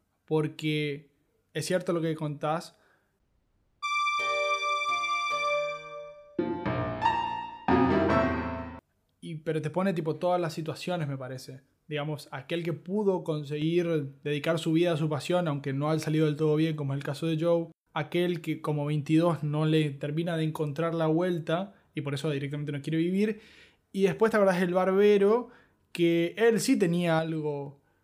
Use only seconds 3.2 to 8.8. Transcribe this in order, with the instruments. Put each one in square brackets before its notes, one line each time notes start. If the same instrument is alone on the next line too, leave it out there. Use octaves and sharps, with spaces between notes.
[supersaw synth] D6
[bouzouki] G4 A#4 D5
F4
D#3 D5
[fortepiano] F3
A#1
A5 A#5
F2 C3 F#3
D#3 G3 E4
E2 A2 C4 E5 C#6 E6